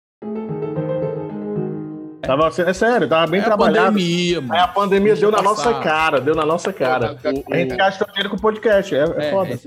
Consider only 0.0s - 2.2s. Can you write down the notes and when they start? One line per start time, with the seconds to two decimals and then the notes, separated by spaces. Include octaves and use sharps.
0.22 A3 G#4
0.35 A4
0.49 D#3 G#4
0.62 A4
0.76 D#3 C5
0.89 C5
1.02 D#3 A4
1.15 G#4
1.29 G#3 G#4
1.42 G#4
1.56 D#3 F#4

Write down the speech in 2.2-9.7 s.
Tava, é sério, tava bem é a trabalhado. pandemia, mano. Aí a pandemia deu na. Nossa cara, deu na nossa cara. O- A gente gastou dinheiro com o podcast, é, é É, foda.